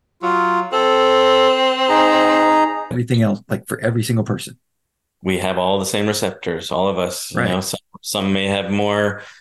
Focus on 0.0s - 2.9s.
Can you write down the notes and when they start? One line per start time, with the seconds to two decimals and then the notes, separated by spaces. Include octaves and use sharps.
0.22 F#3 F4
0.73 C4 A4
1.89 D#4 G#4 A#5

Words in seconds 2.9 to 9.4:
everything else like for every single person we have all the same receptors, all of us. You Right. know, some, some may have more